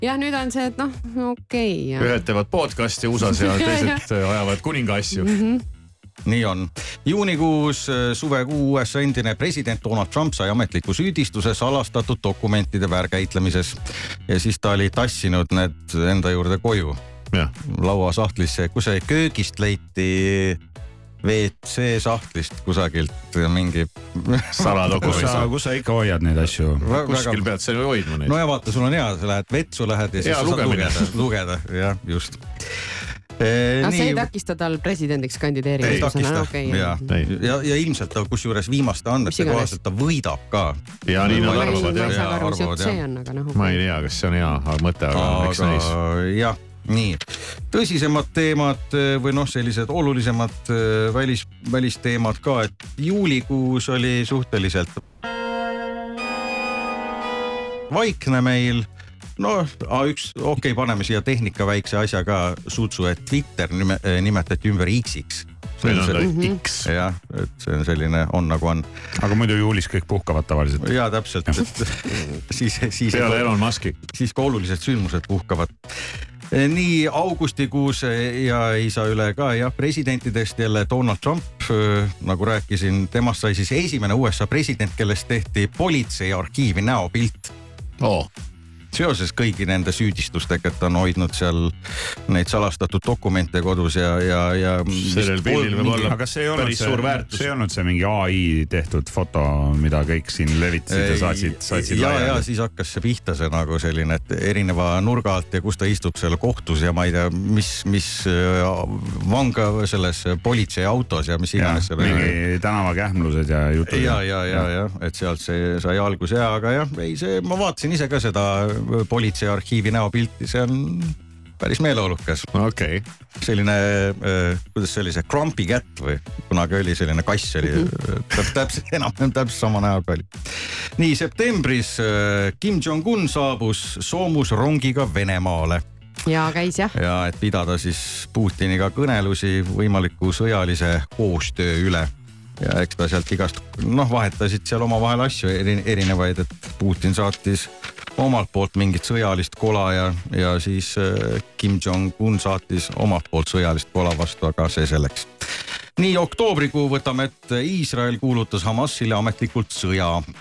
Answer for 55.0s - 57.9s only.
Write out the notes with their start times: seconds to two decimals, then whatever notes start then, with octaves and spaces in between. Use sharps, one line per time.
55.24 A#3 C5
56.18 D#3 G#3 B3 C5 D#6
57.21 B4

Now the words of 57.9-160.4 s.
vaikne meil noh, üks, okei okay,, paneme siia tehnika väikse asja ka sutsu, et Twitter nime, nimetati ümber X-iks. Mhm. X. jah, et see on selline, on nagu on aga muidu juulis kõik puhkavad tavaliselt. ja täpselt, et siis, siis, peale Elon Musk'i. siis ka olulised sündmused puhkavad. Nii augustikuus ja ei saa üle ka jah, presidentidest jälle Donald Trump, nagu rääkisin, temast sai siis esimene USA president, kellest tehti politsei arhiivi näopilt. Oo, seoses kõigi nende süüdistustega, et ta on hoidnud seal neid salastatud dokumente kodus ja, ja, ja. Sellel pildil võib olla aga kas see ei olnud päris see suur väärtus., see ei olnud see mingi ai tehtud foto, mida kõik siin levitasid ja saatsid, saatsid ja, ja laiali? siis hakkas see pihta, see nagu selline, et erineva nurga alt ja kus ta istub seal kohtus ja ma ei tea, mis, mis äh, vanga selles politseiautos ja mis iganes seal oli. mingi tänavakähmlused ja jutud. ja, ja, ja, ja et sealt see sai alguse ja, aga jah, ei see, ma vaatasin ise ka seda politsei arhiivi näopilti, see on päris meeleolukas, okei okay.. selline, kuidas see oli, see Grumpy Cat või kunagi oli selline kass oli täp, täpselt enam-vähem täpselt sama näoga oli. nii septembris äh, Kim Jong-un saabus soomusrongiga Venemaale ja käis jah, ja et pidada siis Putiniga kõnelusi võimaliku sõjalise koostöö üle. ja eks ta sealt igast noh, vahetasid seal omavahel asju eri- erinevaid, et Putin saatis omalt poolt mingit sõjalist kola ja, ja siis äh, Kim Jong-un saatis omalt poolt sõjalist kola vastu, aga see selleks. nii oktoobrikuu võtame ette, Iisrael kuulutas Hamasile ametlikult sõja